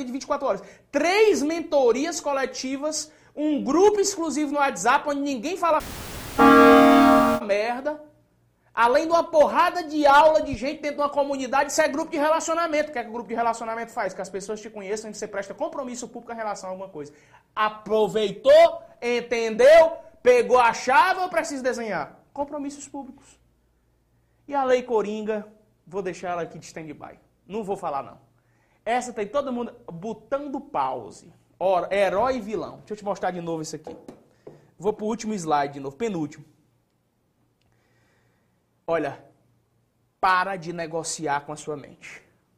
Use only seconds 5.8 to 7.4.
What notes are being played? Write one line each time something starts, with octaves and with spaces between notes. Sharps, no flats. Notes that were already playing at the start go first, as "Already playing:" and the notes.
D#3 A#3 C#4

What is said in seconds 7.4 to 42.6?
merda, além de uma porrada de aula de gente dentro de uma comunidade, isso é grupo de relacionamento. O que é que o grupo de relacionamento faz? Que as pessoas te conheçam e você presta compromisso público em relação a alguma coisa. Aproveitou, entendeu, pegou a chave ou preciso desenhar? compromissos públicos. E a lei Coringa, vou deixar ela aqui de stand-by. Não vou falar, não. Essa tem todo mundo botando pause. Ora, herói e vilão. Deixa eu te mostrar de novo isso aqui. Vou pro último slide de novo, penúltimo. Olha, para de negociar com a sua mente.